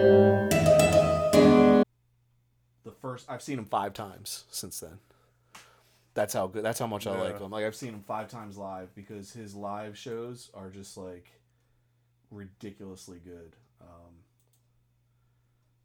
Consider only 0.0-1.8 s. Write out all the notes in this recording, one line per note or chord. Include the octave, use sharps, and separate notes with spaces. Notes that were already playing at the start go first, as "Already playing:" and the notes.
Already playing: G#2 G3
E5
D#5
E5
D#5
B2 G#3 B3 D4